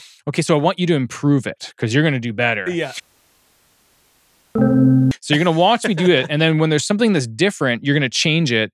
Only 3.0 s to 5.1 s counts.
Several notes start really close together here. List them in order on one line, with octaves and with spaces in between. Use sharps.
A3 C3 C4